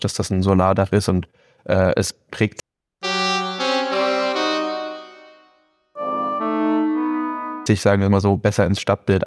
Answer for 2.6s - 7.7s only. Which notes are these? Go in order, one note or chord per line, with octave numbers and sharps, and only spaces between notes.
F#3 G4
C4 C#4
G3 C4
D#4 F#4
G#1 F2 D5
A3 D#4
B3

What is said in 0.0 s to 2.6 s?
dass das ein Solardach ist und äh, es prägt